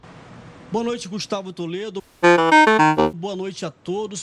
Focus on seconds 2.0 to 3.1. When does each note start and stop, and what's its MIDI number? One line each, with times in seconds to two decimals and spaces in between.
2.23 2.35 53
2.38 2.49 52
2.51 2.63 63
2.67 2.75 57
2.79 2.91 51
2.98 3.06 39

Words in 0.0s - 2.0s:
Boa noite, Gustavo Toledo.